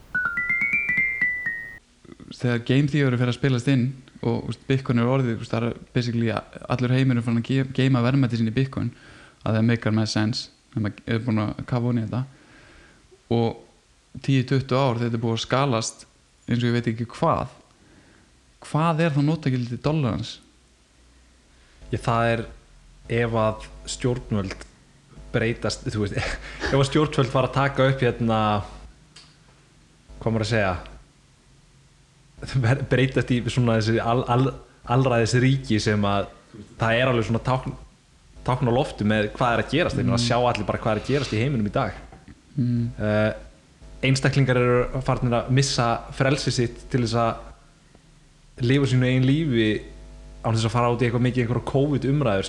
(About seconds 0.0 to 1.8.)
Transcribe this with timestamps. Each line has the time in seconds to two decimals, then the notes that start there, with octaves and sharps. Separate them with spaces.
0.15 F#6
0.25 F6
0.37 B6
0.49 C7
0.61 C#7
0.73 D7
0.89 B6
0.97 C7
1.22 B6
1.46 A#6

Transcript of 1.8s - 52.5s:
þegar game theory fyrir að spilast inn og veist, Bitcoin er orðið veist, það er basically allur heiminum fann að ge- geima verðmætti sinni í Bitcoin að það meikar með sense maður er búin að kafa honi þetta og 10-20 ár þetta er búið að skalast eins og ég veit ekki hvað hvað er þá notagildi dollarans? Ég, það er ef að stjórnvöld breytast þú veist, ef að stjórnvöld fara að taka upp hérna hvað maður að segja? Breytast í svona þessi al, al, allræðis ríki sem að það er alveg svona tákn, tákn á loftu með hvað er að gerast. Þeim að sjá allir bara hvað er að gerast í heiminum í dag. Mm. uh, einstaklingar eru farnir að missa frelsi sitt til þess að lifa sínu eigin lífi án þess að fara út í eitthvað mikið eitthvað COVID umræður